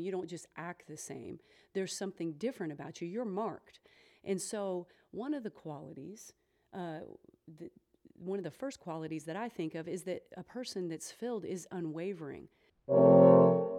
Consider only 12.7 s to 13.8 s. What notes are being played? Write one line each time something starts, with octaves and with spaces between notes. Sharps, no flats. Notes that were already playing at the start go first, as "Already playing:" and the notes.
C3 F3 A3 C4 A#4 C#5